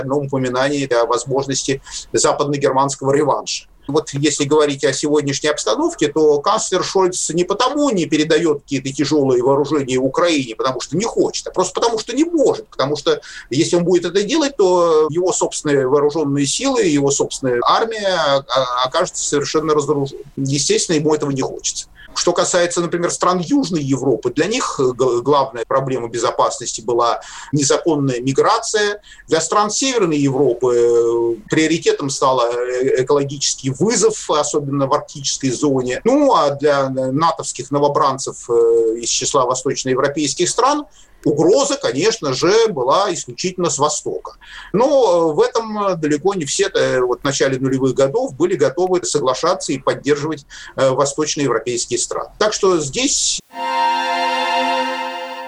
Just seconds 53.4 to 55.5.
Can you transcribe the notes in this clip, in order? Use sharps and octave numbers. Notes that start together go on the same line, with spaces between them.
C4 F4 C5 F5 A5 A#5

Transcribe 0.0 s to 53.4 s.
одном упоминании о возможности западногерманского реванша. Вот если говорить о сегодняшней обстановке, то канцлер Шольц не потому не передает какие-то тяжелые вооружения Украине, потому что не хочет, а просто потому что не может. Потому что если он будет это делать, то его собственные вооруженные силы, его собственная армия окажется совершенно разоруженной. Естественно, ему этого не хочется. Что касается, например, стран Южной Европы, для них э, главная проблема безопасности была незаконная миграция. Для стран Северной Европы э, приоритетом стал э, экологический вызов, особенно в арктической зоне. Ну, а для натовских новобранцев из числа восточноевропейских стран Угроза, конечно же, была исключительно с Востока. Но в этом далеко не все вот в начале нулевых годов были готовы соглашаться и поддерживать восточноевропейские стран. Так что здесь